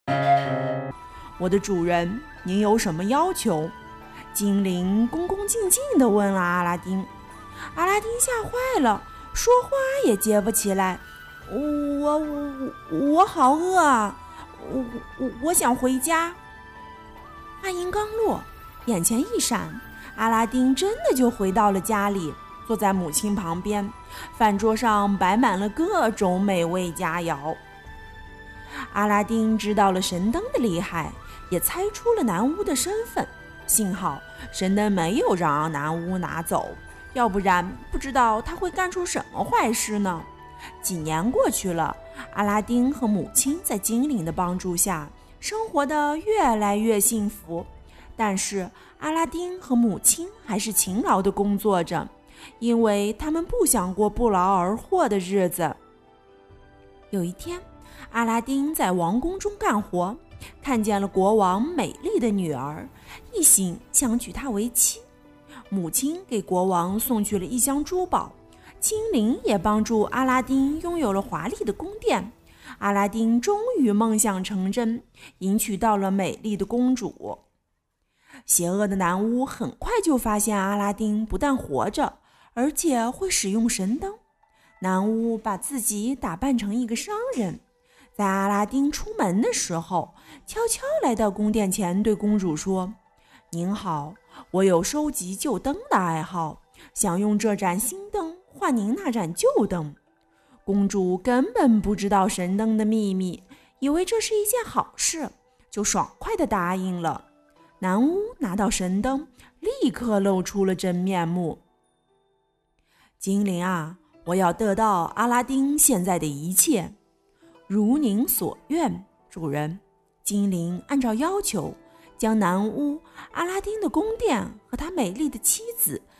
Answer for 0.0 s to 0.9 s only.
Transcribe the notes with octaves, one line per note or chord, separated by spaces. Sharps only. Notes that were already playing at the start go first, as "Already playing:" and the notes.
C#3 D#5
F5
D#5
C3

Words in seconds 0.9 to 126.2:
“我的主人，您有什么要求？”精灵恭恭敬敬地问了阿拉丁。阿拉丁吓坏了，说话也接不起来。“我我我好饿啊！我我我想回家。”话音刚落。眼前一闪，阿拉丁真的就回到了家里，坐在母亲旁边。饭桌上摆满了各种美味佳肴。阿拉丁知道了神灯的厉害，也猜出了男巫的身份。幸好神灯没有让男巫拿走，要不然不知道他会干出什么坏事呢。几年过去了，阿拉丁和母亲在精灵的帮助下，生活的越来越幸福。但是阿拉丁和母亲还是勤劳地工作着，因为他们不想过不劳而获的日子。有一天，阿拉丁在王宫中干活，看见了国王美丽的女儿，一心想娶她为妻。母亲给国王送去了一箱珠宝，精灵也帮助阿拉丁拥有了华丽的宫殿。阿拉丁终于梦想成真，迎娶到了美丽的公主。邪恶的男巫很快就发现阿拉丁不但活着，而且会使用神灯。男巫把自己打扮成一个商人，在阿拉丁出门的时候，悄悄来到宫殿前，对公主说：“您好，我有收集旧灯的爱好，想用这盏新灯换您那盏旧灯。”公主根本不知道神灯的秘密，以为这是一件好事，就爽快地答应了。男巫拿到神灯，立刻露出了真面目。精灵啊，我要得到阿拉丁现在的一切，如您所愿，主人。精灵按照要求，将男巫阿拉丁的宫殿和他美丽的妻子